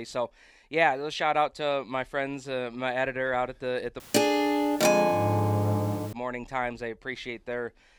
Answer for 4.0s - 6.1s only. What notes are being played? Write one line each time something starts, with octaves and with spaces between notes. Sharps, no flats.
D4 G#4
F2 D3 G#3 G#5
G#2